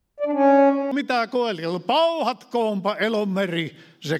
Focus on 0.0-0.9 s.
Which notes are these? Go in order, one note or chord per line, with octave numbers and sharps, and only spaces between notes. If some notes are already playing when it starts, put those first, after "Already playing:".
D5
D4
C#4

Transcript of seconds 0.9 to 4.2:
mitä koetelkoon. Pauhatkoonpa elomeri, se